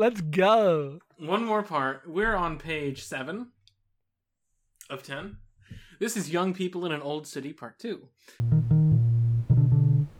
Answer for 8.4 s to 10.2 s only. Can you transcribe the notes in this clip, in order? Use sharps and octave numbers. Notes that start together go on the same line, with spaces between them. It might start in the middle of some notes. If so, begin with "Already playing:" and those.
Already playing: A#2
D#3
D#3
A#2
B2 D#3
D3
D3